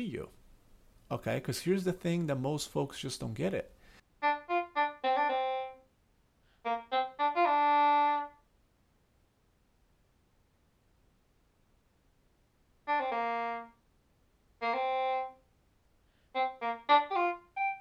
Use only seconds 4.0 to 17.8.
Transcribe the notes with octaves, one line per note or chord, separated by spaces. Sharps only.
D4
F4
D4
C4
D4
C4
A#3
C4
D4
F4
D4
D4
C4
A#3
A#3
C4
C4
A#3
D4
G4
F4
G5